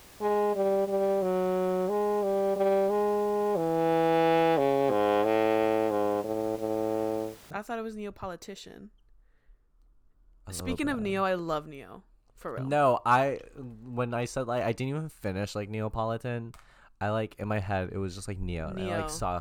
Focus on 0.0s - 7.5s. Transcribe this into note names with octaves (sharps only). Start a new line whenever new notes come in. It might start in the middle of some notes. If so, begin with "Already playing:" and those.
G#3
G3
G3
F#3
G#3
G3
G3
G#3
E3
C#3
G#2
A2
G#2
A2
A2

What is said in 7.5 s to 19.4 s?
I thought it was little Speaking of. Ne-Yo, I love Ne-Yo. For real. No, I when I said like I didn't even finish like Neapolitan. I like in my head it was just like Ne-Yo, and I like saw a